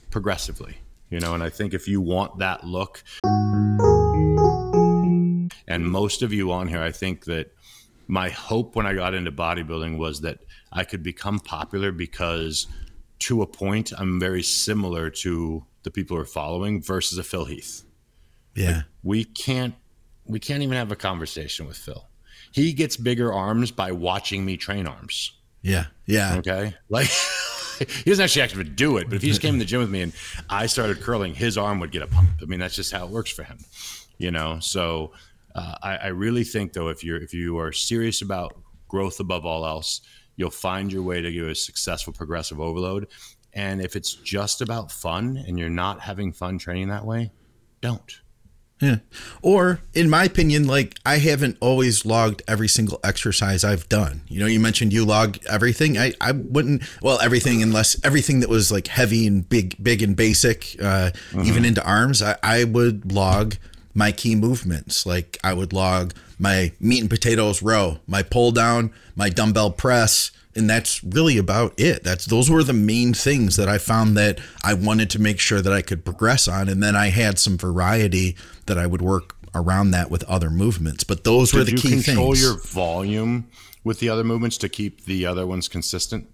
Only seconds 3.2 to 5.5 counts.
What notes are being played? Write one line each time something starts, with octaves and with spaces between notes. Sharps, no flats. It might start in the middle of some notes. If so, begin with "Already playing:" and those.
G#2 F#4
G#2
A#4
D#2 G#4
D#3
G#4
A#1 F#4
F3 G#4
F3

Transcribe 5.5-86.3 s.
and most of you on here i think that my hope when i got into bodybuilding was that i could become popular because to a point i'm very similar to the people who are following versus a phil heath Yeah. like, we can't we can't even have a conversation with phil he gets bigger arms by watching me train arms Yeah. Yeah. Okay. Like he doesn't actually to do it, but if he just came in the gym with me and I started curling, his arm would get a pump. I mean, that's just how it works for him. You know, so uh, I, I really think though, if you're if you are serious about growth above all else, you'll find your way to do a successful progressive overload. And if it's just about fun and you're not having fun training that way, don't. Yeah. Or, in my opinion, like I haven't always logged every single exercise I've done. You know, you mentioned you log everything. I, I wouldn't, well, everything unless everything that was like heavy and big, big and basic, uh, even into arms, I, I would log my key movements. Like I would log my meat and potatoes row, my pull down, my dumbbell press, and that's really about it that's those were the main things that i found that i wanted to make sure that i could progress on and then i had some variety that i would work around that with other movements but those were Did the key things. you control things your volume with the other movements to keep the other ones consistent?